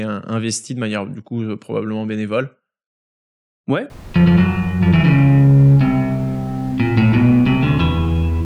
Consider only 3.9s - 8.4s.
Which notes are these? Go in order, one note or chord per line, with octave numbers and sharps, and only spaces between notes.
F2 F3
F2 F3
F#2 F#3
F2 F3
E2 E3
C#2 C#3
C2 C3
A#2
A2
B1 B2
C2 C3
D2 D3
E2 E3